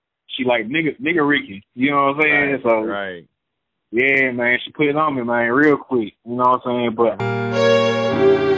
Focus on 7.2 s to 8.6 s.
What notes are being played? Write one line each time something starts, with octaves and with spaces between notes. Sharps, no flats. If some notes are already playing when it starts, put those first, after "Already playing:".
Already playing: A#2 G3 A#3
A#4 C#5
F#2 D3 A#3 C#4 E4 G4